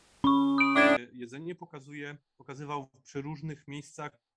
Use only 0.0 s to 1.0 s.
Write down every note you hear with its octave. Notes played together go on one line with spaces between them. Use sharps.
C#4 B5 C#6
D#6 D7
A2 D4 D6 G#6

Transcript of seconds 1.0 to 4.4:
jedzenie. Pokazuje, pokazywał w przeróżnych miejscach,